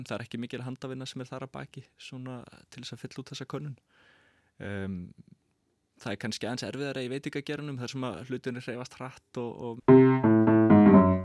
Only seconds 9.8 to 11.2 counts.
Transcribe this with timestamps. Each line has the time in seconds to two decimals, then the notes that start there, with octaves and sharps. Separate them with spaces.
9.88 C3
10.24 A2
10.47 A2
10.70 G#2
10.86 G2
10.93 F#2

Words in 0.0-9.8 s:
Það er ekki mikil handavinna sem er þar að baki svona, til þess að fylla út þessa könnun. Um, það er kannski aðeins erfiðara í veitingagerunum þar sem að hlutinni hreyfast hratt og, og